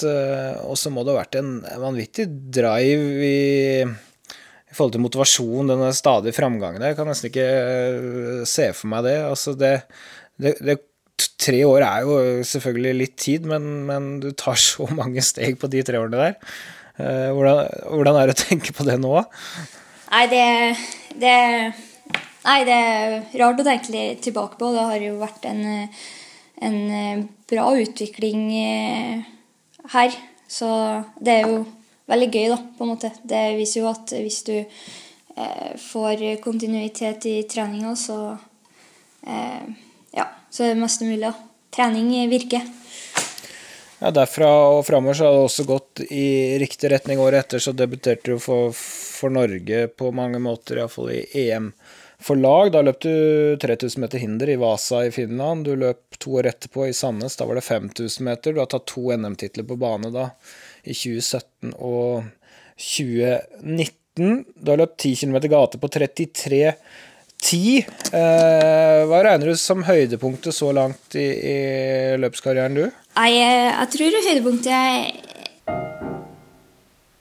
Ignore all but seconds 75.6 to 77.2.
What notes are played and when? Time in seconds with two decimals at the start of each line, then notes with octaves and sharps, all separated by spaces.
75.67 C2 C3 D#3 F#3 D#5 F5
76.01 C2 C3 D#3 F#3